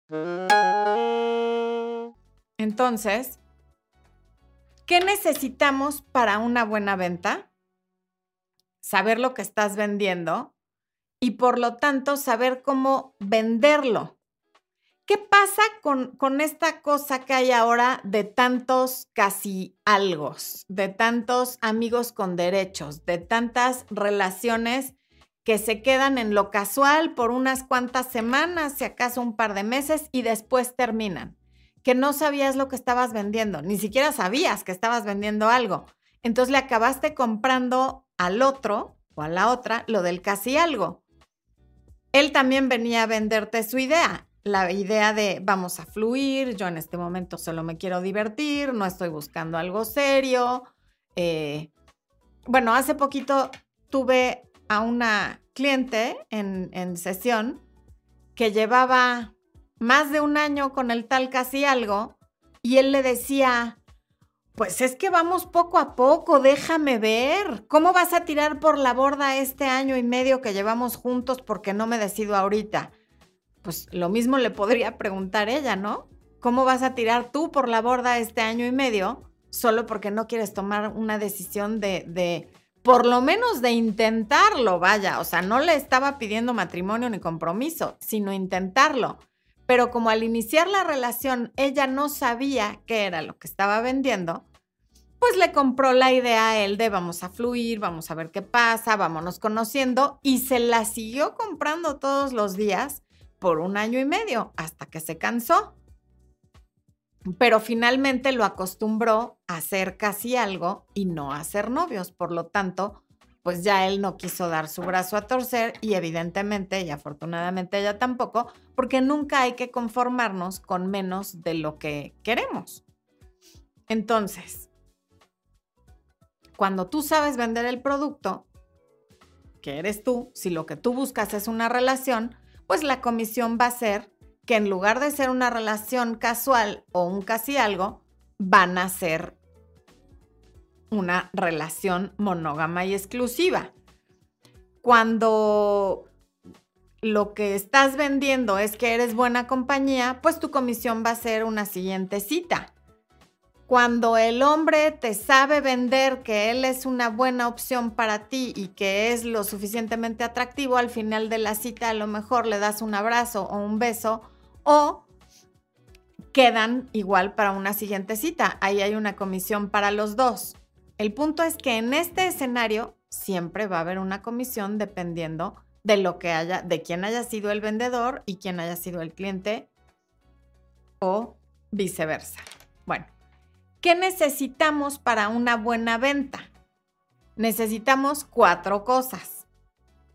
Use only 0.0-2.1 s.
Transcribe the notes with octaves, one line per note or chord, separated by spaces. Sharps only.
D#3
F3
F#3
G#3 G#5
F#3
G#3
G#3
A#3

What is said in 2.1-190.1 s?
Entonces, ¿qué necesitamos para una buena venta? Saber lo que estás vendiendo y por lo tanto saber cómo venderlo. ¿Qué pasa con, esta cosa que hay ahora de tantos casi algos, de tantos amigos con derechos, de tantas relaciones que se quedan en lo casual por unas cuantas semanas, si acaso un par de meses, y después terminan? Que no sabías lo que estabas vendiendo, ni siquiera sabías que estabas vendiendo algo. Entonces le acabaste comprando al otro o a la otra lo del casi algo. Él también venía a venderte su idea la idea de vamos a fluir, yo en este momento solo me quiero divertir, no estoy buscando algo serio. Eh, bueno, hace poquito tuve a una cliente en, en sesión que llevaba más de un año con el tal casi algo y él le decía, pues es que vamos poco a poco, déjame ver. ¿Cómo vas a tirar por la borda este año y medio que llevamos juntos porque no me decido ahorita? Pues lo mismo le podría preguntar ella, ¿no? ¿Cómo vas a tirar tú por la borda este año y medio solo porque no quieres tomar una decisión de, de por lo menos de intentarlo, vaya? O sea, no le estaba pidiendo matrimonio ni compromiso, sino intentarlo. Pero como al iniciar la relación ella no sabía qué era lo que estaba vendiendo, pues le compró la idea a él de vamos a fluir, vamos a ver qué pasa, vámonos conociendo y se la siguió comprando todos los días por un año y medio hasta que se cansó. Pero finalmente lo acostumbró a hacer casi algo y no a ser novios. Por lo tanto, pues ya él no quiso dar su brazo a torcer y evidentemente y afortunadamente ella tampoco, porque nunca hay que conformarnos con menos de lo que queremos. Entonces, cuando tú sabes vender el producto, que eres tú, si lo que tú buscas es una relación, pues la comisión va a ser que en lugar de ser una relación casual o un casi algo, van a ser una relación monógama y exclusiva. Cuando lo que estás vendiendo es que eres buena compañía, pues tu comisión va a ser una siguiente cita. Cuando el hombre te sabe vender que él es una buena opción para ti y que es lo suficientemente atractivo, al final de la cita a lo mejor le das un abrazo o un beso o quedan igual para una siguiente cita. Ahí hay una comisión para los dos. El punto es que en este escenario siempre va a haber una comisión dependiendo de lo que haya, de quién haya sido el vendedor y quién haya sido el cliente o viceversa. Bueno, ¿Qué necesitamos para una buena venta? Necesitamos cuatro cosas.